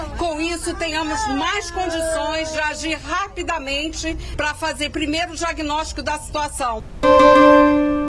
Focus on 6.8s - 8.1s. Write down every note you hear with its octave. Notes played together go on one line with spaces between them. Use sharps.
D4 C5
D4
D4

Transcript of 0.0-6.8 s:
com isso, tenhamos mais condições de agir rapidamente para fazer primeiro o diagnóstico da situação,